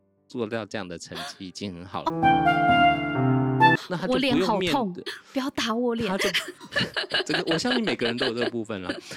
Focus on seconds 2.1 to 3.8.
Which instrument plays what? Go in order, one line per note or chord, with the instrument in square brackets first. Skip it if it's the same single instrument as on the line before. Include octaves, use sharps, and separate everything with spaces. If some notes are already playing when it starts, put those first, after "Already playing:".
Already playing: [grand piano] E3
[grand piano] D2 [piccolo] G5
[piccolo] F5
[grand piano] D2 [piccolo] F5
[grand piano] C3
[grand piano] E3 [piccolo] A5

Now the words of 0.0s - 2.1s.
做到这样的成绩已经很好了。